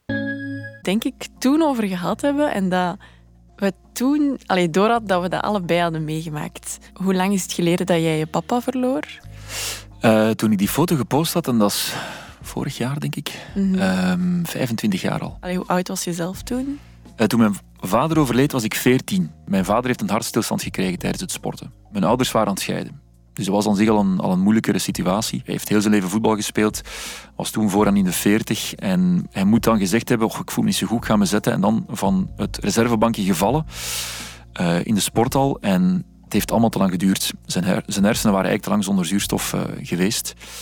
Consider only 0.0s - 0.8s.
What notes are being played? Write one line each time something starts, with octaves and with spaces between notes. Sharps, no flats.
A2 C#4 G#6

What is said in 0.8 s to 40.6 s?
denk ik toen over gehad hebben en dat toen, allee, door dat we dat allebei hadden meegemaakt. Hoe lang is het geleden dat jij je papa verloor? Uh, toen ik die foto gepost had, en dat is vorig jaar denk ik, mm -hmm. 25 jaar al. Allee, hoe oud was je zelf toen? Uh, toen mijn vader overleed was ik 14. Mijn vader heeft een hartstilstand gekregen tijdens het sporten. Mijn ouders waren aan het scheiden. Dus dat was aan zich al een, al een moeilijkere situatie. Hij heeft heel zijn leven voetbal gespeeld, was toen vooraan in de 40 en hij moet dan gezegd hebben, oh, ik voel me niet zo goed, ik ga me zetten. En dan van het reservebankje gevallen uh, in de sporthal en het heeft allemaal te lang geduurd. Zijn, zijn hersenen waren eigenlijk te lang zonder zuurstof uh, geweest.